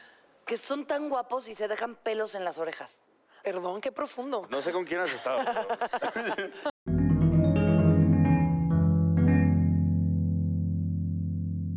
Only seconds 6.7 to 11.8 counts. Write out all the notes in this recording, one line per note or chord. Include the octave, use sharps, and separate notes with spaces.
G#1 F#2 E3 G#3 B3
C#4
D#3 D#4
E3 E4
F#2 E3 G#3 D#4 D#5
C#4 C#5
G#3 G#4
E3 E4
F#2 D#3 E3 G#3 D#4
C#4
B3
C#4
D#2 C#3 E3 C#4
F#2 E3 G#3
F#2 C#3 E3 G#3 B3
C#4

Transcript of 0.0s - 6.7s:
que son tan guapos y se dejan pelos en las orejas. Perdón, qué profundo. No sé con quién has estado. pero-